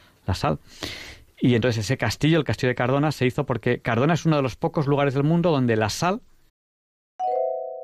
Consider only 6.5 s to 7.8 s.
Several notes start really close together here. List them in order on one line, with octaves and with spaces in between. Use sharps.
F#5 D#5 B4 C5 E5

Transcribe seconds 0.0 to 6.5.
la sal. Y entonces ese castillo, el castillo de Cardona, se hizo porque Cardona es uno de los pocos lugares del mundo donde la sal,